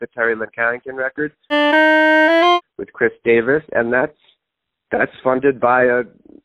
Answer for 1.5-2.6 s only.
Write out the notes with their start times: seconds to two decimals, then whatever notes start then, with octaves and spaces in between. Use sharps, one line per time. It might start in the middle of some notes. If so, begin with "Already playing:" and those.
Already playing: D4
1.72 D#4
2.28 E4
2.42 F4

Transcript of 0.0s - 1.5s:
The Terri Carrington record